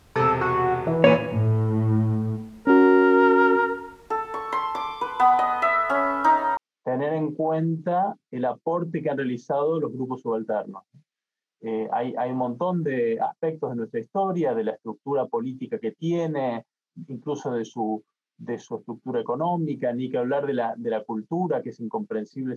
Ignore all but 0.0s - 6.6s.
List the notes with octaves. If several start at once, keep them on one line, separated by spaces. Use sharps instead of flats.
E1 C3 A4
F#4
E3
F#2 A#2 B4 C#5
A2
C#4 F#4 A#4
A4
C#6
C6
D6
B4
B3
D#5
E5
C#4
D#4